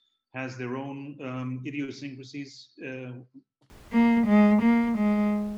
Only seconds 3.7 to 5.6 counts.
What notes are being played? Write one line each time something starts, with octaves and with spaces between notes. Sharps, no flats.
A#3
G#3
A#3
G#3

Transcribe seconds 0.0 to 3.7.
has their own um, idiosyncrasies, uh,